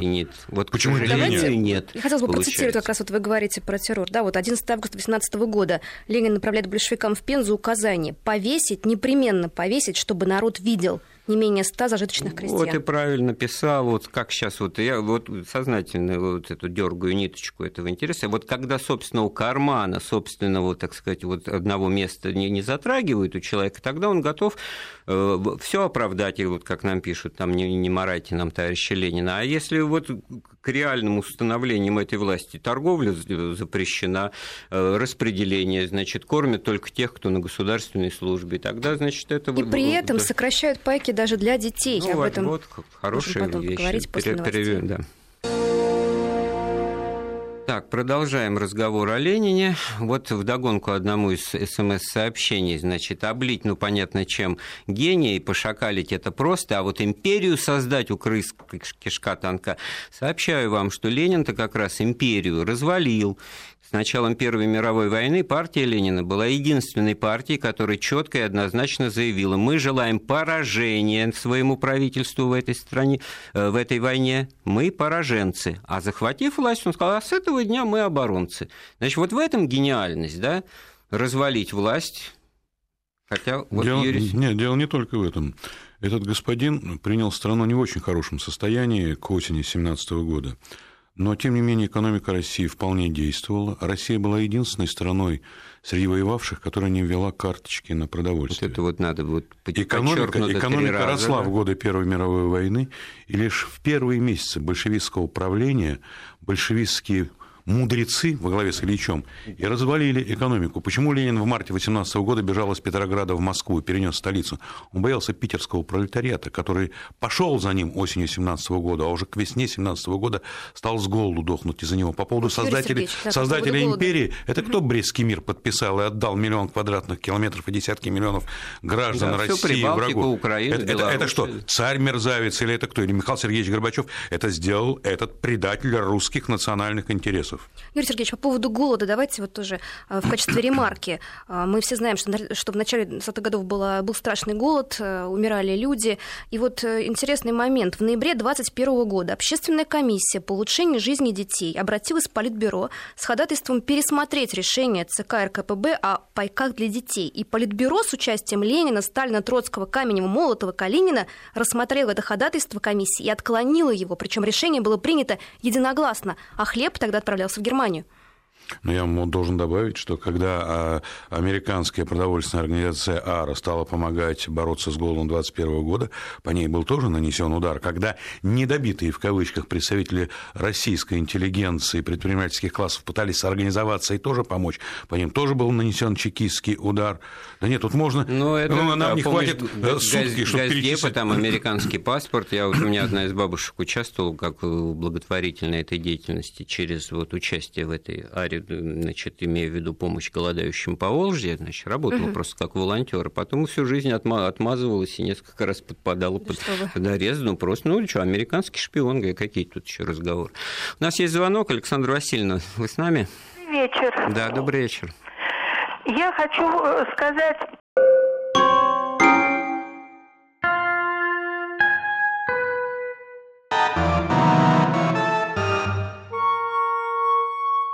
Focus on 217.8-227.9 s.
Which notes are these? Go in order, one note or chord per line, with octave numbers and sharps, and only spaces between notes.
C5
C4 C#5 C#6
C#4 E4 G5 D#6 C7 D7
F4
G#5
B4
A4 D#5 F#5 G5 A#5 B5
E2 F3 D5
C3 D#3 E3 F#3 A#3 B3
E3 F3 C#5
A4 E5
G2 D#5 F6
A#4 C#6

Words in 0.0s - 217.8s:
И, и нет. Вот, Почему для меня нет? Я хотела бы процитировать, как раз вот вы говорите про террор. Да, вот 11 августа 2018 года Ленин направляет большевикам в Пензу указание повесить, непременно повесить, чтобы народ видел не менее 100 зажиточных крестьян. Вот и правильно писал, вот как сейчас, вот я вот сознательно вот эту дергаю ниточку этого интереса. Вот когда, собственно, у кармана, собственного, так сказать, вот одного места не, не затрагивают у человека, тогда он готов все оправдать, и вот как нам пишут, там не, не морайте нам товарища Ленина. А если вот к реальным установлениям этой власти торговля запрещена, э, распределение, значит, кормят только тех, кто на государственной службе, тогда, значит, это... И при этом да. сокращают пайки даже для детей. Ну, Об вот, этом вот вещь. Говорить после Пере, да. Так, продолжаем разговор о Ленине. Вот вдогонку одному из СМС-сообщений, значит, облить, ну, понятно, чем гения, и пошакалить это просто, а вот империю создать у крыс кишка танка. Сообщаю вам, что Ленин-то как раз империю развалил, с началом Первой мировой войны партия Ленина была единственной партией, которая четко и однозначно заявила, мы желаем поражения своему правительству в этой стране, э, в этой войне, мы пораженцы. А захватив власть, он сказал, а с этого дня мы оборонцы. Значит, вот в этом гениальность, да, развалить власть, Хотя вот дело, Юрий... Нет, дело не только в этом. Этот господин принял страну не в очень хорошем состоянии к осени 2017 года. Но, тем не менее, экономика России вполне действовала. Россия была единственной страной среди воевавших, которая не ввела карточки на продовольствие. Вот это вот надо вот Экономика, экономика раза, росла да? в годы Первой мировой войны, и лишь в первые месяцы большевистского правления большевистские мудрецы во главе с Ильичом и развалили экономику. Почему Ленин в марте 18 года бежал из Петрограда в Москву и перенес столицу? Он боялся питерского пролетариата, который пошел за ним осенью 17 года, а уже к весне 17 года стал с голоду дохнуть из-за него. По поводу вот, создателей, да, создателя по поводу империи, это кто Брестский мир подписал и отдал миллион квадратных километров и десятки миллионов граждан да, России врагу? Украина, это, это, это что, царь-мерзавец или это кто? Или Михаил Сергеевич Горбачев? Это сделал этот предатель русских национальных интересов. Миллионов. Юрий Сергеевич, по поводу голода, давайте вот тоже в качестве ремарки. Мы все знаем, что, что в начале 20-х годов было, был страшный голод, умирали люди. И вот интересный момент. В ноябре 2021 года общественная комиссия по улучшению жизни детей обратилась в Политбюро с ходатайством пересмотреть решение ЦК РКПБ о пайках для детей. И Политбюро с участием Ленина, Сталина, Троцкого, Каменева, Молотова, Калинина рассмотрело это ходатайство комиссии и отклонило его. Причем решение было принято единогласно, а хлеб тогда отправлялся в Германию. Но я должен добавить, что когда а, американская продовольственная организация АРА стала помогать бороться с голодом 2021 года, по ней был тоже нанесен удар. Когда недобитые, в кавычках, представители российской интеллигенции, предпринимательских классов пытались организоваться и тоже помочь, по ним тоже был нанесен чекистский удар. Да нет, тут можно... Но это, ну, нам да, не хватит э, сутки, чтобы перечислить... там американский паспорт. Я, вот, у меня одна из бабушек участвовала как благотворительной этой деятельности через вот участие в этой аре значит, имея в виду помощь голодающим по Волжье, значит, работала угу. просто как волонтер, а потом всю жизнь отмазывалась и несколько раз подпадала да под, под арест, ну просто, ну что, американский шпион, какие тут еще разговоры. У нас есть звонок, Александра Васильевна, вы с нами? Вечер. Да, добрый вечер. Я хочу э, сказать,